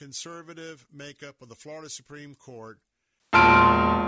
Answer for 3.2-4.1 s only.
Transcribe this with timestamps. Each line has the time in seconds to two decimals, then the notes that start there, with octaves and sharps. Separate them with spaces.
3.33 E1 A#2 A5 C6 F6 D7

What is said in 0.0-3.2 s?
conservative makeup of the Florida Supreme Court